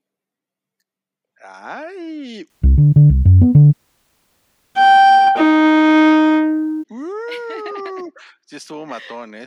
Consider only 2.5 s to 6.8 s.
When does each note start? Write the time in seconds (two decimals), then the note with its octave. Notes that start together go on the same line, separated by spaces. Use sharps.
2.63 C2
2.78 D3
2.96 D3
3.09 C2
3.25 F#2
3.41 B3
3.55 D3
4.77 G5
5.37 D#4